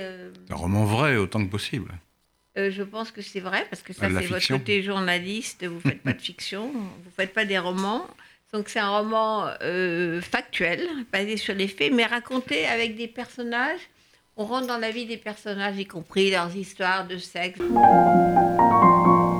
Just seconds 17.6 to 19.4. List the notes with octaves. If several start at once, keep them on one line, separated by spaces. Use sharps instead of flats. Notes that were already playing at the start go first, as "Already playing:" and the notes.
Already playing: F4
A#3
G#5
G5
F3 F5
G5
F5
F3
F4 G5
A#3 A#5
C#6
F3 C6
F3 C#6